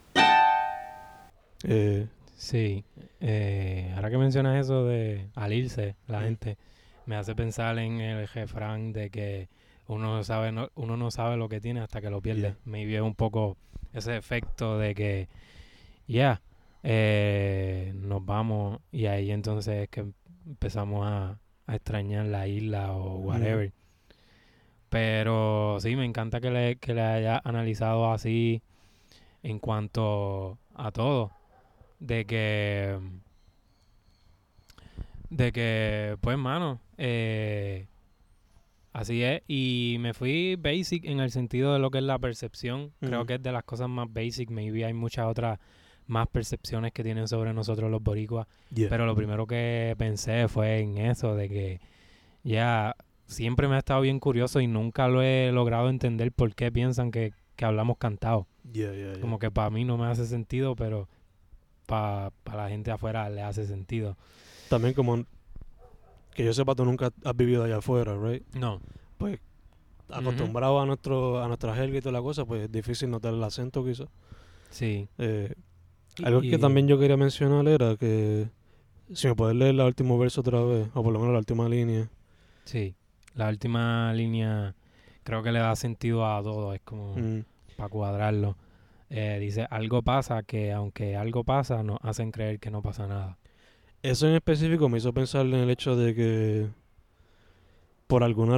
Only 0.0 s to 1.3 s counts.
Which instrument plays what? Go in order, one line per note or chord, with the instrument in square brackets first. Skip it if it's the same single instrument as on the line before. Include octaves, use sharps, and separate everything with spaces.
[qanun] D#5 F#5 G5 A5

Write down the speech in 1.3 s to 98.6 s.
Eh, Sí. Eh, ahora que mencionas eso de al irse la gente, me hace pensar en el refrán de que uno no sabe, no- uno no sabe lo que tiene hasta que lo pierde. Yeah. Me vio un poco ese efecto de que, ya, eh, nos vamos y ahí entonces es que empezamos a, a extrañar la isla o whatever. Pero sí, me encanta que le, que le haya analizado así en cuanto a todo. De que. De que, pues, mano. eh, así es. Y me fui basic en el sentido de lo que es la percepción. Creo que es de las cosas más basic. Maybe hay muchas otras más percepciones que tienen sobre nosotros los boricuas. yeah. Pero lo primero que pensé fue en eso, de que ya siempre me ha estado bien curioso y nunca lo he logrado entender por qué piensan que, que hablamos cantado. Yeah. Como que para mí no me hace sentido, pero para la gente afuera le hace sentido. También como que yo sepa, tú nunca has vivido allá afuera, right? No. pues, acostumbrado a nuestro a nuestra jerga y toda la cosa, pues es difícil notar el acento quizás. Sí. Eh, Y- algo que y- también yo quería mencionar era que si me puedes leer el último verso otra vez, o por lo menos la última línea. Sí. La última línea creo que le da sentido a todo. Es como Mm, para cuadrarlo. Eh, dice, algo pasa que aunque algo pasa, nos hacen creer que no pasa nada. Eso en específico me hizo pensar en el hecho de que por alguna